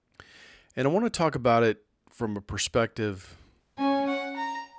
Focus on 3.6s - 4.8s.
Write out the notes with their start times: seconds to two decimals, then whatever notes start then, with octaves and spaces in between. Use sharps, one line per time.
3.78 C#4 G#5
4.07 F#5
4.36 A#5